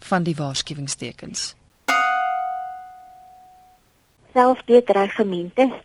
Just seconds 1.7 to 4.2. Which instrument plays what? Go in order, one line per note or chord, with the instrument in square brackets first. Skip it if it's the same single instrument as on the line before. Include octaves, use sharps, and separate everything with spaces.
[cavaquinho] F5 F#5 D#6